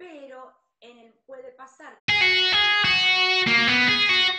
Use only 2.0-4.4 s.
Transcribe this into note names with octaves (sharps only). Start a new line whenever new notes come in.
G#4
F#4
G#4
F#4
A#3
B3
G#4
F#4